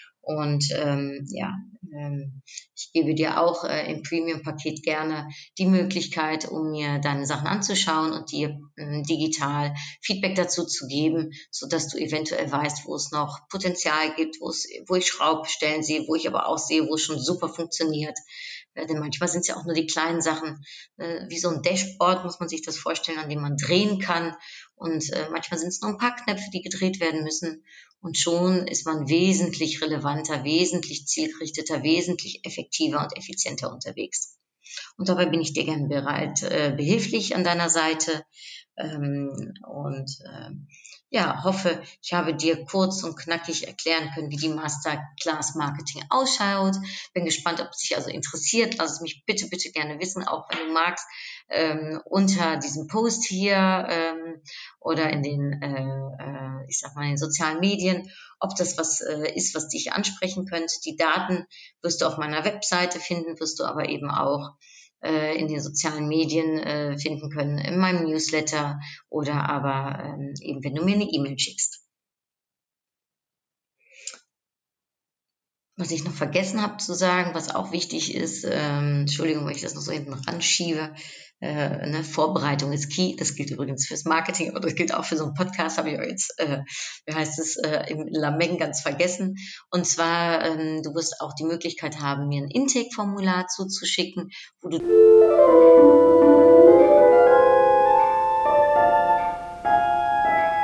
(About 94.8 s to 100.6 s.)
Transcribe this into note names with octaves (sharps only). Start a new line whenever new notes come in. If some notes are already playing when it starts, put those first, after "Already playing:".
Already playing: F4
A4
E5
D5
C5
E4 B4
D4
E4
D4
E4
F4
G#4 C5
D5
B4
F5
C5 G#5
A5
D5
F5
F5 G#5
E5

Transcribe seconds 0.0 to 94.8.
Und ähm, ja, ähm, ich gebe dir auch äh, im Premium-Paket gerne die Möglichkeit, um mir deine Sachen anzuschauen und dir äh, digital Feedback dazu zu geben, so dass du eventuell weißt, wo es noch Potenzial gibt, wo es, wo ich Schraubstellen sehe, wo ich aber auch sehe, wo es schon super funktioniert. Äh, denn manchmal sind es ja auch nur die kleinen Sachen, äh, wie so ein Dashboard muss man sich das vorstellen, an dem man drehen kann. Und äh, manchmal sind es nur ein paar Knöpfe, die gedreht werden müssen. Und schon ist man wesentlich relevanter, wesentlich zielgerichteter, wesentlich effektiver und effizienter unterwegs. Und dabei bin ich dir gern bereit, äh, behilflich an deiner Seite. Ähm, und äh, ja, hoffe, ich habe dir kurz und knackig erklären können, wie die Masterclass Marketing ausschaut. Bin gespannt, ob es dich also interessiert. Lass es mich bitte, bitte gerne wissen, auch wenn du magst, ähm, unter diesem Post hier ähm, oder in den, äh, äh, ich sag mal, in den sozialen Medien, ob das was äh, ist, was dich ansprechen könnte. Die Daten wirst du auf meiner Webseite finden, wirst du aber eben auch äh, in den sozialen Medien äh, finden können, in meinem Newsletter oder aber ähm, eben, wenn du mir eine E-Mail schickst. Was ich noch vergessen habe zu sagen, was auch wichtig ist, ähm, Entschuldigung, wenn ich das noch so hinten ranschiebe, äh, ne, Vorbereitung ist key. Das gilt übrigens fürs Marketing, aber das gilt auch für so einen Podcast, habe ich jetzt, äh, wie heißt es, äh, im Lameng ganz vergessen. Und zwar, ähm, du wirst auch die Möglichkeit haben, mir ein Intake-Formular zuzuschicken, wo du